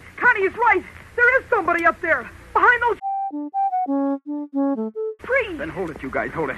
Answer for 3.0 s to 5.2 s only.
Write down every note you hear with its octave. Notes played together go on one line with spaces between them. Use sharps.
G5
D4
G5
F#5
C#4
D4
C#4
A3
A4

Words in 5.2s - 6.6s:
trees. Then hold it, you guys. Hold it.